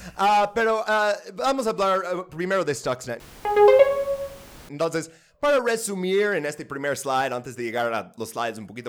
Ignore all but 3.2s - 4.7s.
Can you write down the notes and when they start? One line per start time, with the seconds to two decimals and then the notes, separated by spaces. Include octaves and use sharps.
3.45 G#4
3.56 G#4
3.68 C5
3.79 C#5